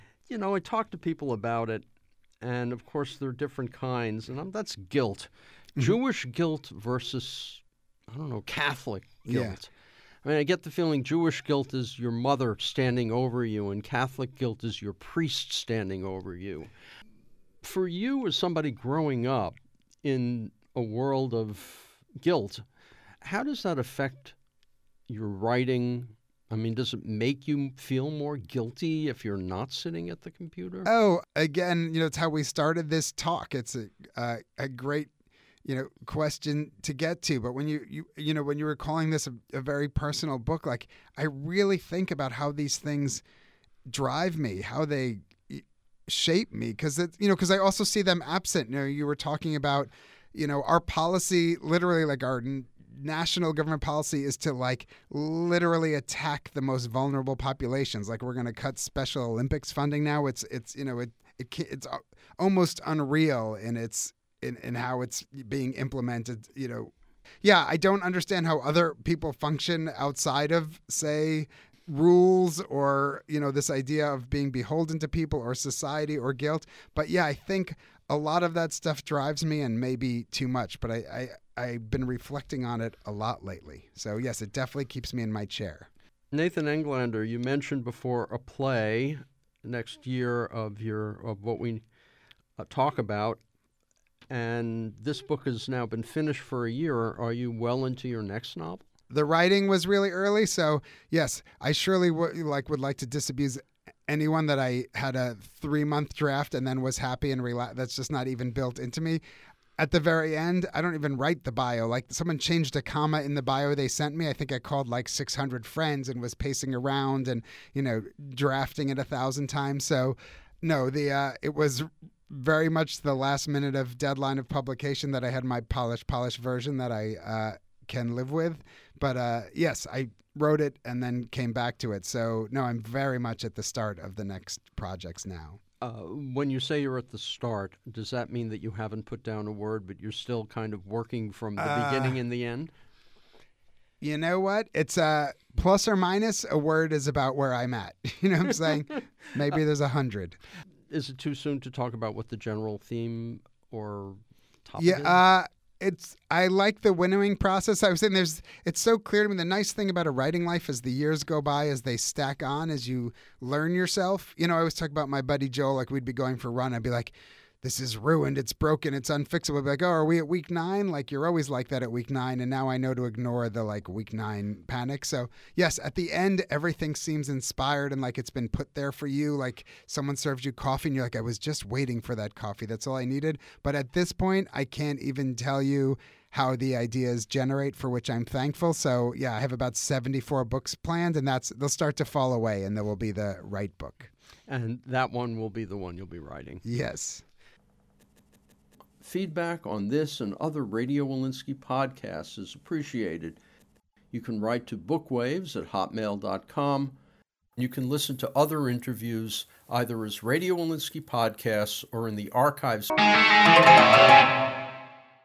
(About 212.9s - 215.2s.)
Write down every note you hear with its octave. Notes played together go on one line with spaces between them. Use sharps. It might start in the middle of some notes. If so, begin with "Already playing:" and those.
Already playing: D#4 F#4
G#3
A3
G#3
E3 E4 G#4
C5 D#5
A5
C3 E5 G#5
A2 D#5 F#5
C3 C#5 E5
C3 E5 G#5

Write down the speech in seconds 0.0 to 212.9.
you know, I talk to people about it, and of course there are different kinds, and um, that's guilt. Jewish guilt versus, I don't know, Catholic guilt. Yeah. I mean, I get the feeling Jewish guilt is your mother standing over you, and Catholic guilt is your priest standing over you. For you, as somebody growing up in a world of guilt, how does that affect your writing? I mean, does it make you feel more guilty if you're not sitting at the computer? Oh, again, you know, it's how we started this talk. It's a uh, a great, you know, question to get to. But when you you you know when you were calling this a, a very personal book, like I really think about how these things drive me, how they shape me, because it you know because I also see them absent. You know, you were talking about, you know, our policy, literally like our national government policy is to like literally attack the most vulnerable populations like we're going to cut special olympics funding now it's it's you know it, it it's almost unreal in its in, in how it's being implemented you know. Yeah i don't understand how other people function outside of say rules or you know this idea of being beholden to people or society or guilt. But yeah i think a lot of that stuff drives me and maybe too much but i, I i've been reflecting on it a lot lately. So yes it definitely keeps me in my chair. Nathan Englander, you mentioned before a play next year of your of what we uh, talk about, and this book has now been finished for a year. Are you well into your next novel? the writing was really early so yes i surely like would like to disabuse anyone that i had a three month draft and then was happy and relaxed that's just not even built into me at the very end, I don't even write the bio. Like someone changed a comma in the bio they sent me. I think I called like 600 friends and was pacing around and you know drafting it a thousand times. So no, the uh, it was very much the last minute of deadline of publication that I had my polished polished version that I uh, can live with. But uh, yes, I wrote it and then came back to it. So no, I'm very much at the start of the next projects now. Uh, when you say you're at the start, does that mean that you haven't put down a word, but you're still kind of working from the Uh, beginning and the end? You know what? It's a plus or minus. A word is about where I'm at. You know what I'm saying? Maybe there's a hundred. Is it too soon to talk about what the general theme or topic Yeah, is? uh, it's. I like the winnowing process. I was saying there's. It's so clear to me. The nice thing about a writing life as the years go by, as they stack on, as you learn yourself. You know, I always talk about my buddy Joe. Like we'd be going for a run. I'd be like. This is ruined. It's broken. It's unfixable. Like, oh, are we at week nine? Like you're always like that at week nine, and now I know to ignore the like week nine panic. So yes, at the end, everything seems inspired and like it's been put there for you. Like someone serves you coffee, and you're like, I was just waiting for that coffee. That's all I needed. But at this point, I can't even tell you how the ideas generate, for which I'm thankful. So yeah, I have about 74 books planned, and that's they'll start to fall away, and there will be the right book. and that one will be the one you'll be writing. Yes. Feedback on this and other Radio Wolinsky podcasts is appreciated. You can write to bookwaves at hotmail.com. You can listen to other interviews either as Radio Wolinsky podcasts or in the archives